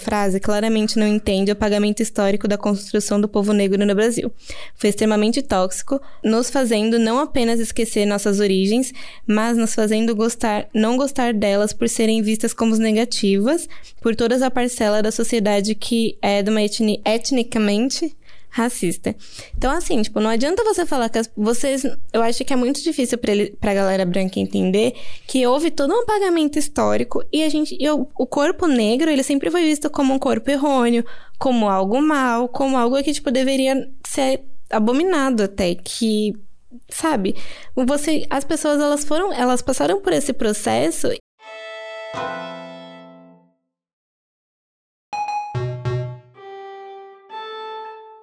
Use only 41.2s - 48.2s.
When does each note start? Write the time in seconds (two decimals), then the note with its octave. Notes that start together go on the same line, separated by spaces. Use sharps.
41.41 A4 E5
42.14 F3 C4 B4
45.13 G#5
45.28 G#5
45.55 B2
45.85 B2
46.36 G4
47.31 A4 A5